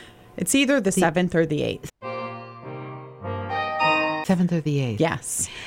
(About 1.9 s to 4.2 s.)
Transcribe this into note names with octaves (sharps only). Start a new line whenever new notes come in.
A#2 A#3 F4 G4 C5
C3 D#3 G3 A#3
G2 F3 A#3
D#5 G5
D#3 C4 D#4 A#5 D#6